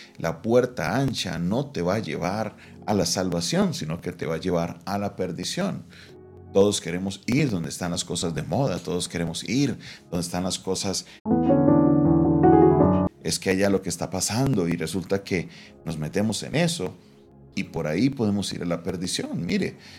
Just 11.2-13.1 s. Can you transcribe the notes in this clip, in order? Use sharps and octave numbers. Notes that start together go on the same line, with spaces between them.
A3
E2 B3
B3
D3 C#4
E2 D4
D3
E2
D3
E2 F#4
G#4
D3 F#4
E4
F#2 D4